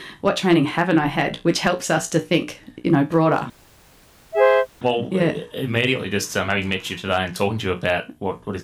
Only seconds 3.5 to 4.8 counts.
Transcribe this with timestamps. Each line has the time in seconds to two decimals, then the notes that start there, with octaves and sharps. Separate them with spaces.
4.32 E5
4.35 G#4
4.38 C5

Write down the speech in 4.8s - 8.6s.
Well, yeah. immediately just um, having met you today and talking to you about what, what is